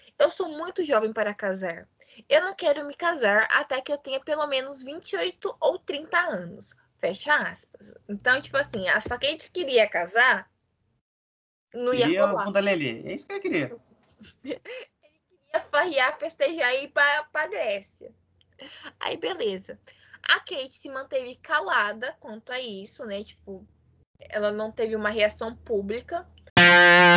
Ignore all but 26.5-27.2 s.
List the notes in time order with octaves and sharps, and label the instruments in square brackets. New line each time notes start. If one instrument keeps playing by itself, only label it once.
[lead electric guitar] F3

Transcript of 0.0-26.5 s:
eu sou muito jovem para casar. Eu não quero me casar até que eu tenha pelo menos 28 ou 30 anos. Fecha aspas. Então, tipo assim, a só quem queria casar não ia queria rolar. Bunda Lelê. É isso que eu queria. Ele queria farrear, festejar e ir pra, pra Grécia. Aí, beleza. A Kate se manteve calada quanto a isso, né? Tipo, ela não teve uma reação pública